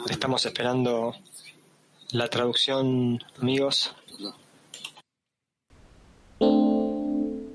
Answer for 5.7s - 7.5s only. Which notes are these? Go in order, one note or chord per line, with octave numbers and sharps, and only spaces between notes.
A3 C4 D4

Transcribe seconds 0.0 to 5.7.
Estamos esperando la traducción, amigos.